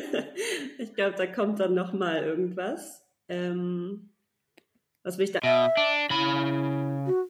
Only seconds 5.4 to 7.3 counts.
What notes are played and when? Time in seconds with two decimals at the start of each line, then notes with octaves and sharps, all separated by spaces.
5.43 B2 E5
5.77 D4
6.10 C#3 E4 B5
7.07 F#4